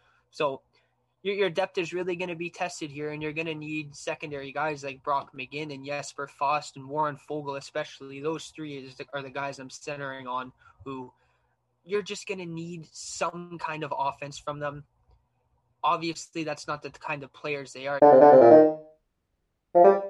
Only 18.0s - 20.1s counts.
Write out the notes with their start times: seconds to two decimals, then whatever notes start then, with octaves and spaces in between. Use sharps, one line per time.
18.02 D3
18.12 C3
18.21 D3
18.32 C3
18.41 A#2
18.51 D#3
19.75 F3
19.84 G3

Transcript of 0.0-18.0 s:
So your, your depth is really going to be tested here, and you're going to need secondary guys like Brock McGinn and Jesper Fast and Warren Foegele, especially. Those three is the, are the guys I'm centering on who you're just going to need some kind of offense from them. Obviously, that's not the kind of players they are.